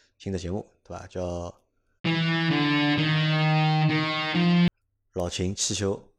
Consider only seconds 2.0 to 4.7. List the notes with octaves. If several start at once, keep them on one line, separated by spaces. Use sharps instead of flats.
E3
D3
D#3
D#3
F3